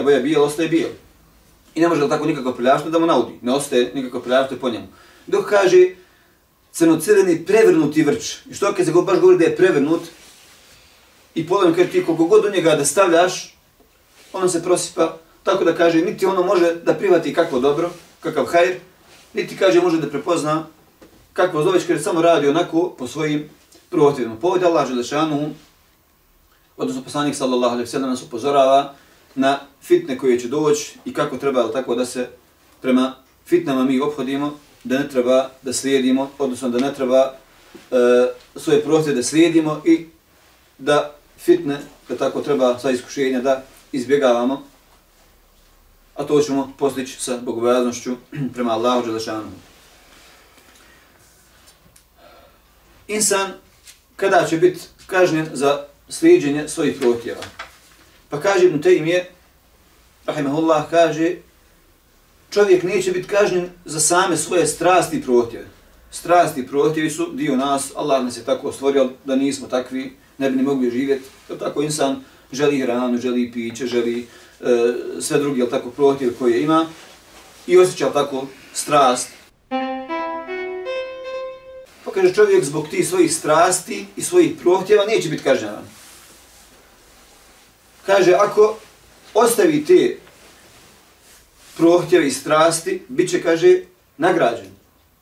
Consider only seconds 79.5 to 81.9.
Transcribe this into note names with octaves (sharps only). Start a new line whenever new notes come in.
C4
E4
F#4
C5
C5